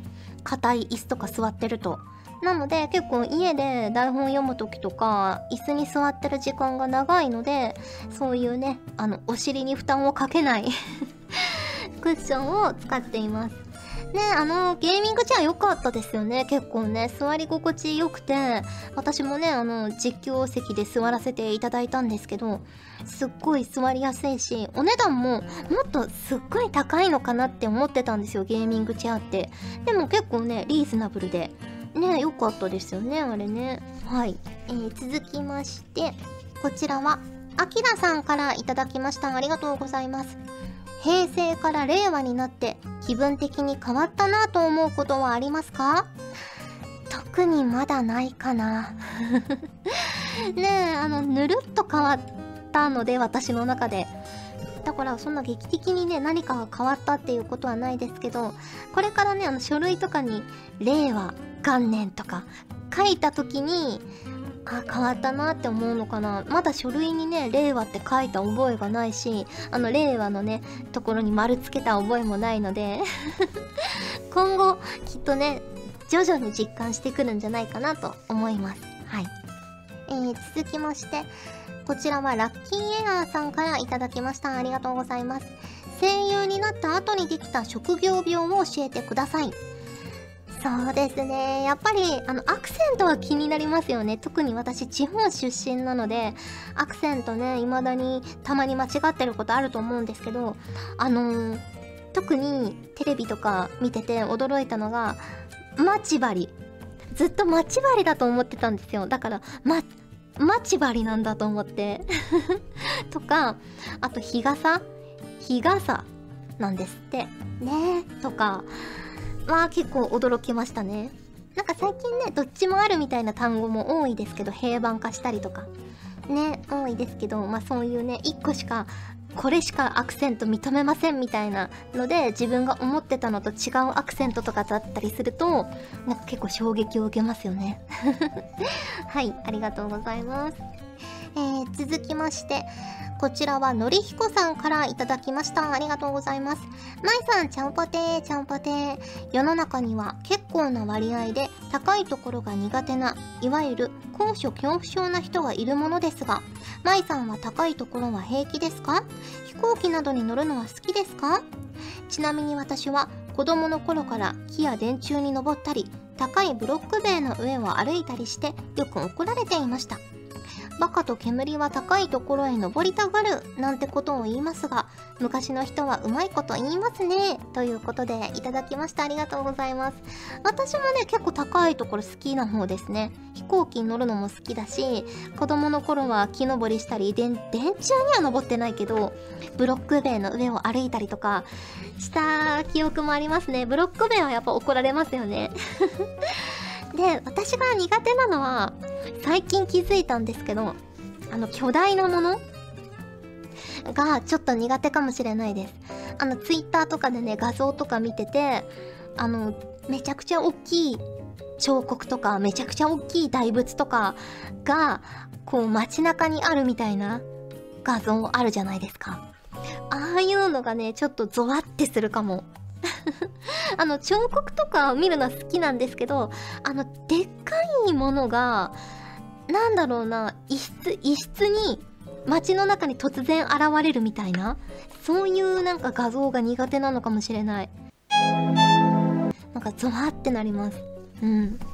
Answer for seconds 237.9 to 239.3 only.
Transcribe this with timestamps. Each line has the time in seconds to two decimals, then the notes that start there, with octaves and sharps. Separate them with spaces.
238.10 E3 G#3 C4 E4 G#5
238.57 A5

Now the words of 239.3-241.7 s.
なんかゾワってなります。うん。